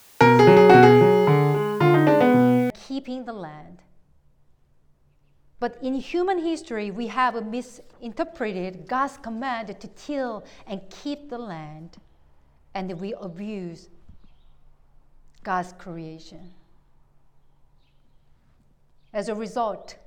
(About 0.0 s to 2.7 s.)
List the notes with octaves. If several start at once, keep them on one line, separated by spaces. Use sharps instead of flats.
B2 A#4
G#4
F#3
G#4
B2 F#4
G#4
F#3
D3
G#3
D3 F4
D#4
G#3 D4
B3
B2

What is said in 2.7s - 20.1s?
keeping the land. But in human history, we have misinterpreted God's command to till and keep the land, and we abuse God's creation. As a result,